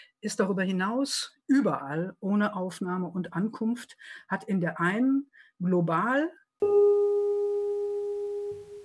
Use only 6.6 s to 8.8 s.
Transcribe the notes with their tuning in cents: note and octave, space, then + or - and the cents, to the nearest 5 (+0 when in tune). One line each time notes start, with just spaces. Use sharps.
G#4 -30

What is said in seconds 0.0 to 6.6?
ist darüber hinaus überall ohne Aufnahme und Ankunft, hat in der einen global,